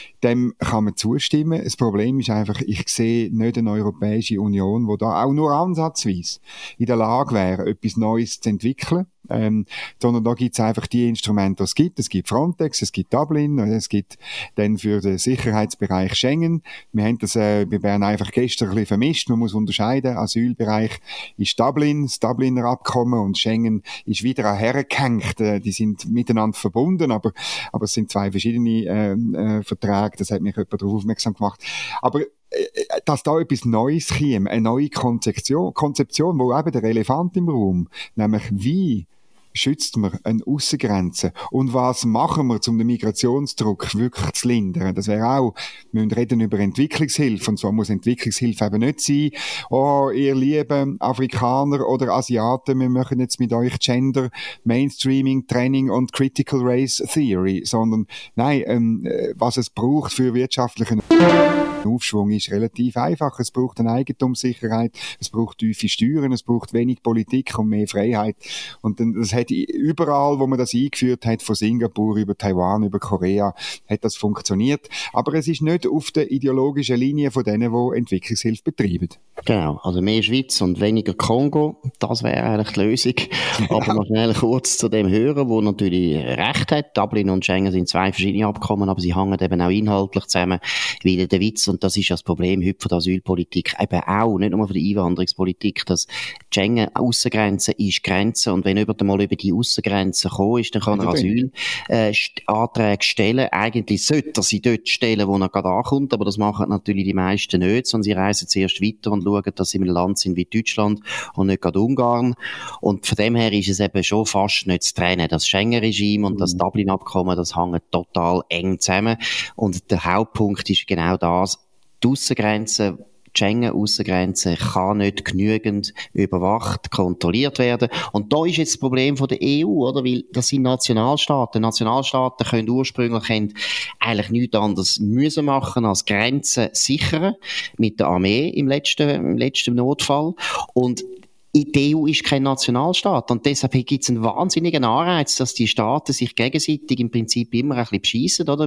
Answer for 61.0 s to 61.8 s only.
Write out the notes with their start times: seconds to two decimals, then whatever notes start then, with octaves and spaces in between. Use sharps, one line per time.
61.11 E4
61.20 F3
61.29 D4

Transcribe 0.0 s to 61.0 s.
Dem kann man zustimmen. Das Problem ist einfach, ich sehe nicht eine Europäische Union, wo da auch nur ansatzweise in der Lage wäre, etwas Neues zu entwickeln ähm, sondern da gibt's einfach die Instrumente, die es gibt. Es gibt Frontex, es gibt Dublin, es gibt dann für den Sicherheitsbereich Schengen. Wir haben das äh, bei Bern einfach gestern ein bisschen vermischt. Man muss unterscheiden, Asylbereich ist Dublin, das Dubliner Abkommen und Schengen ist wieder hergehängt. Äh, die sind miteinander verbunden, aber, aber es sind zwei verschiedene äh, äh, Verträge. Das hat mich jemand darauf aufmerksam gemacht. Aber äh, dass da etwas Neues käme, eine neue Konzeption, Konzeption, wo eben der Elefant im Raum, nämlich wie schützt man eine Aussengrenze? Und was machen wir, um den Migrationsdruck wirklich zu lindern? Das wäre auch, wir müssen reden über Entwicklungshilfe. Und zwar muss Entwicklungshilfe eben nicht sein, oh, ihr lieben Afrikaner oder Asiaten, wir machen jetzt mit euch Gender, Mainstreaming, Training und Critical Race Theory, sondern nein, ähm, äh, was es braucht für wirtschaftlichen